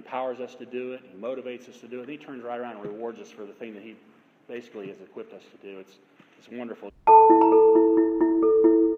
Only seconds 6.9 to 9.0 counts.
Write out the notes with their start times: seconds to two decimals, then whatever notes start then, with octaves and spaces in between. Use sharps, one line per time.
7.07 A4 A5
7.30 E4
7.41 A#5
7.52 A4
7.75 E4
7.97 E4
8.20 E4
8.43 A4
8.64 E4